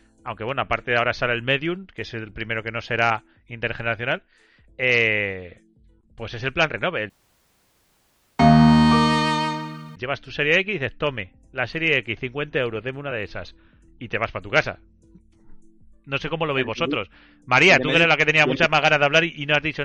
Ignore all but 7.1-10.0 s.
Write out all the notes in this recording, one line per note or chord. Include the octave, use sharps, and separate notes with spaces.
D#2 D#3 A#3 D#4 F5
A#4 D6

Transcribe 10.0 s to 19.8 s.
Llevas tu serie X y dices, tome, la serie X, 50 euros, deme una de esas, y te vas para tu casa. No sé cómo lo veis vosotros. María, tú eres la que tenía muchas más ganas de hablar y, no has dicho